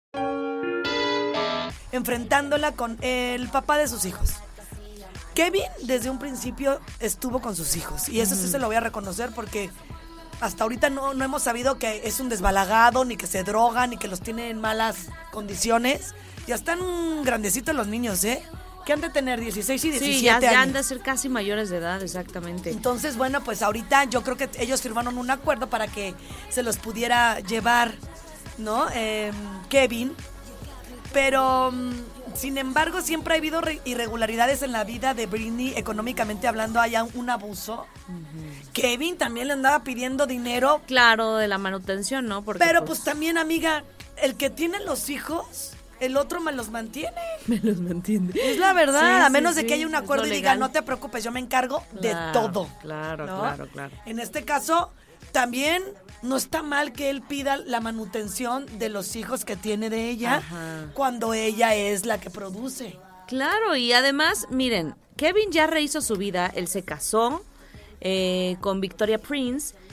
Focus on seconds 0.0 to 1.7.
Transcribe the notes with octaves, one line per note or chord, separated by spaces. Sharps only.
C#4 A#4 G5
F4
D4 G#4 B4 B5 E7
E2 D#5 E5 A5 D6